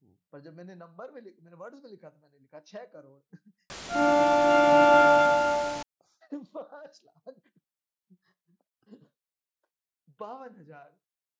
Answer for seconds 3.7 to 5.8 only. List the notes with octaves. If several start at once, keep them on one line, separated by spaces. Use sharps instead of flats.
D4 F5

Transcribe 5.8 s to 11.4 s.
पाँच लाख बावन हज़ार